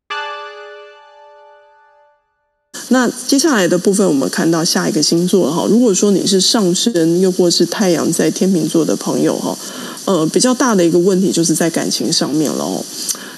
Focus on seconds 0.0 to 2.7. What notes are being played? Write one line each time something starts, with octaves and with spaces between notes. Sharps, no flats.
G#4 D5 A5 F#6